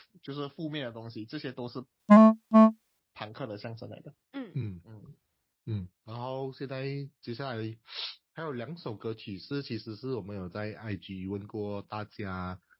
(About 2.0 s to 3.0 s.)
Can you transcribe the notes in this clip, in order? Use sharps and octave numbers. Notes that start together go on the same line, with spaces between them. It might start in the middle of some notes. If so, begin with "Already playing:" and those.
G#3
A3
A3